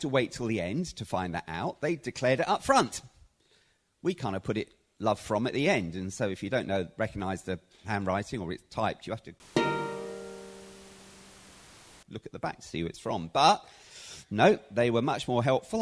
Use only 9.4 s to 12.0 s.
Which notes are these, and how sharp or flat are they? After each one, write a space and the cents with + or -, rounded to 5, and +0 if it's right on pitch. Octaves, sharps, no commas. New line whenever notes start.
G3 -15 A#4 -10 D#5 +10